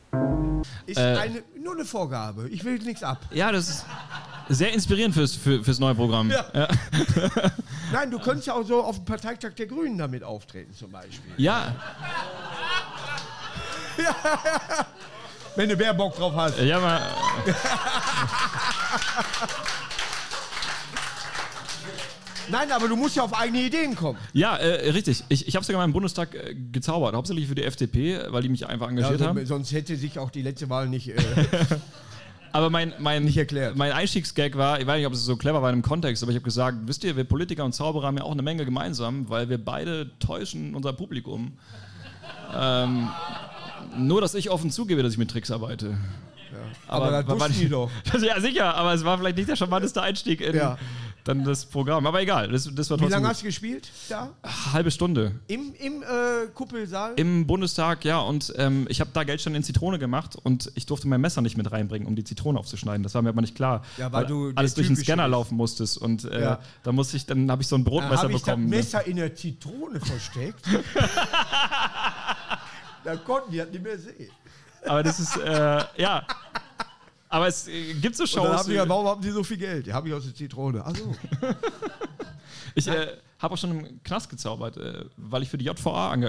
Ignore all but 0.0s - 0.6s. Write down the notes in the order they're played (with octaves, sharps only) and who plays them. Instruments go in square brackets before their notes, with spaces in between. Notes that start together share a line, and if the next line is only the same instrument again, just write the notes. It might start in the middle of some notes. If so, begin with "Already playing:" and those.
[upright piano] C3
C#3
[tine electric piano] G1 [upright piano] D#3